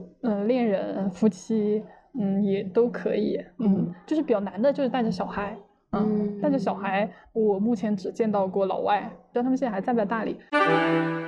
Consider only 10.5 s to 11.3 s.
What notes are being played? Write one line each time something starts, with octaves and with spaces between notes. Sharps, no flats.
D4
G4
E3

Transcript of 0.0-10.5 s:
呃恋人、夫妻，嗯，也都可以。嗯，就是比较难的就是带着小孩。嗯，带着小孩，我目前只见到过老外，但他们现在还在不在大理？